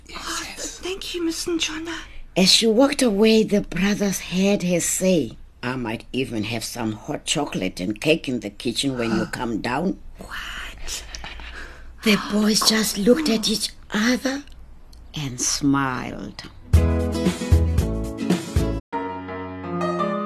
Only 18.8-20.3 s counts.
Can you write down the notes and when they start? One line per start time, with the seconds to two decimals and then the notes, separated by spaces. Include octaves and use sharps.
18.93 F#2 A#4 A#5
19.28 F#2
19.64 F3
19.81 D#5 D#6
19.99 G#3 D5 D6